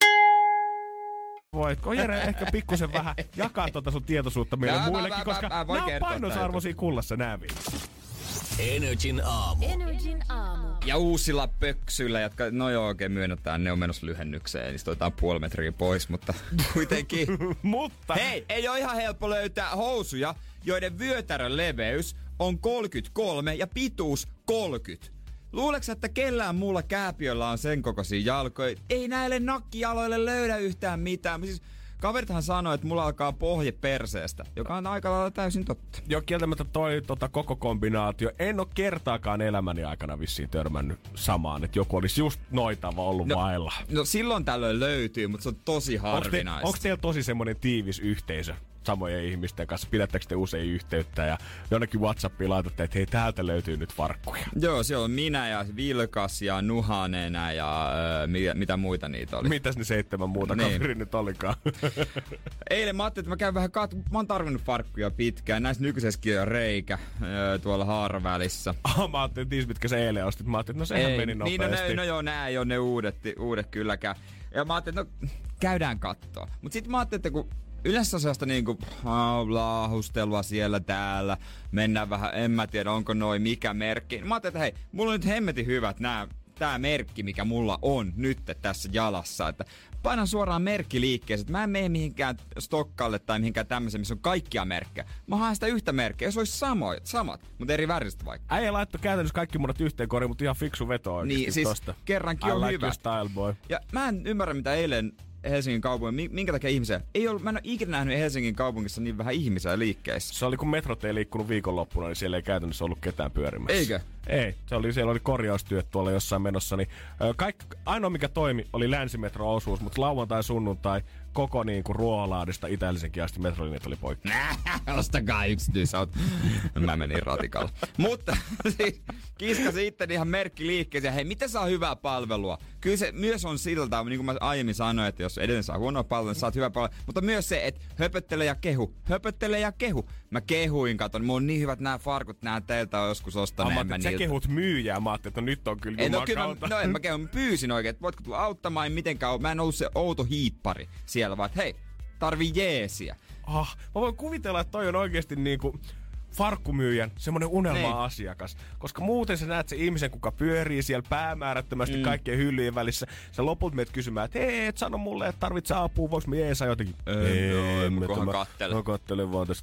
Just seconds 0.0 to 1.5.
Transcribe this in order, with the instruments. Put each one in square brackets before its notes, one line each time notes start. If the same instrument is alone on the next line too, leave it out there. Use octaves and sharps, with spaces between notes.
[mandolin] G#4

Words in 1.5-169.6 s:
voitko Jere ehkä pikkusen vähän jakaa tuota sun tietoisuutta meille Mä- mä- muillekin, mä- koska mä- mä nämä on painosarvoisia kullassa nämä Energin aamu. Energin aamu. Ja uusilla pöksyillä, jotka, no joo oikein myönnetään, ne on menossa lyhennykseen, niin otetaan puoli metriä pois, mutta kuitenkin. Mutta Hei, ei ole ihan helppo löytää housuja, joiden vyötärön leveys on 33 ja pituus 30. Luuleeko, että kellään muulla kääpiöllä on sen kokoisia jalkoja? Ei näille nakkijaloille löydä yhtään mitään. Siis kaverithan sanoi, että mulla alkaa pohje perseestä, joka on aika lailla täysin totta. jo kieltämättä toi tota, koko kombinaatio. En ole kertaakaan elämäni aikana vissiin törmännyt samaan, että joku olisi just noitava ollut no, vailla. No silloin tällöin löytyy, mutta se on tosi Onko te, harvinaista. onks teillä tosi semmoinen tiivis yhteisö samojen ihmisten kanssa? Pidättekö te usein yhteyttä ja jonnekin Whatsappiin laitatte, että hei täältä löytyy nyt farkkuja? Joo, siellä on minä ja Vilkas ja Nuhanen ja öö, mitä, mitä muita niitä oli. Mitäs ne seitsemän muuta niin. Kaveri nyt olikaan? Eilen mä ajattelin, että mä käyn vähän kat... Mä oon tarvinnut farkkuja pitkään. Näissä nykyisessäkin on reikä öö, tuolla haaravälissä. Ah, mä ajattelin, että mitkä sä eilen ostit. Mä ajattelin, että no sehän meni niin, no, nopeasti. ne, no joo, nää ei ole ne uudet, uudet kylläkään. Ja mä ajattelin, että no käydään kattoo. Mut sit mä ajattelin, että kun yleensä sellaista niinku ah, laahustelua siellä täällä, mennään vähän, en mä tiedä onko noin mikä merkki. Mä ajattelin, että hei, mulla on nyt hemmetin hyvät nämä tää merkki, mikä mulla on nyt tässä jalassa, että painan suoraan merkki liikkeeseen, että mä en mene mihinkään stokkalle tai mihinkään tämmöiseen, missä on kaikkia merkkejä. Mä haen sitä yhtä merkkiä, jos olisi samoit, samat, mutta eri väristä vaikka. Äijä laittoi käytännössä kaikki muodot yhteen koriin, mutta ihan fiksu veto Niin, siis tosta. kerrankin I on like hyvä. style, boy. Ja mä en ymmärrä, mitä eilen Helsingin kaupungin, mi- minkä takia ihmisiä, ei ollut, mä en ole ikinä nähnyt Helsingin kaupungissa niin vähän ihmisiä liikkeissä. Se oli kun metrot ei liikkunut viikonloppuna, niin siellä ei käytännössä ollut ketään pyörimässä. Eikö? Ei, se oli, siellä oli korjaustyöt tuolla jossain menossa. Niin, kaikki, ainoa mikä toimi oli länsimetro-osuus, mutta lauantai, sunnuntai koko niin kuin Ruoholaadista Itä-Helsinkiin asti metrolinjat oli poikki. Ostakaa yksityisauto. Mä menin ratikalla. Mutta siis, kiskasi itse ihan merkki liikkeeseen. Hei, miten saa hyvää palvelua? Kyllä se myös on siltä, niin kuin mä aiemmin sanoin, että jos edelleen saa huonoa palvelua, niin saat hyvää palvelua. Mutta myös se, että höpöttele ja kehu. Höpöttele ja kehu. Mä kehuin, katon. Mulla on niin hyvät nämä farkut, nää teiltä on joskus ostanut. mä mä sä kehut myyjää. Mä ajattelin, että nyt on kyllä Ei, no, kyllä, mä, no en mä käy, mä pyysin oikein, että voitko tulla auttamaan, en mitenkään Mä en ollut se outo hiippari siellä, vaan että hei, tarvii jeesiä. Ah, mä voin kuvitella, että toi on oikeasti niinku farkkumyyjän semmonen unelma-asiakas. Koska muuten sä näet se ihmisen, kuka pyörii siellä päämäärättömästi mm. kaikkien hyllyjen välissä. Sä lopulta meet kysymään, että hei, et sano mulle, että tarvitsee apua, voiko mä jeesaa jotenkin? Ei, joo, en mä kattele. Mä kattelen vaan tässä,